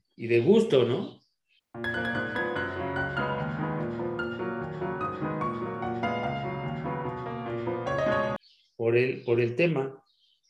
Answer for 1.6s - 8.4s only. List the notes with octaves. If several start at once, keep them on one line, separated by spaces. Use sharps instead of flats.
A#2
G#6
F3 A#3 F#6
G#6
G#2 F#6
F3 B3 G#6
F#2 F#6
C#3 F#3
C#2 F#6
C#3 G#3 B3 F6
D#2
D#3 G#3 B3
A#2
F3 B3
A#2 F6
F#3 A#3
D#2
C#3 F#3 A#3
G#2 D#6
D#3 G#3 B3
A#2 C#6
F#3 A#3
A#2 F#5
G#3 B3 F5
C#2 F5
C#3 F#3
D#2
C#3 F#3 B3
B2
A#3
A#2
F3 B3
C#2 C#5
D#5
B2 G#3
C#5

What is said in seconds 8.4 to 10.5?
Por el, por el tema.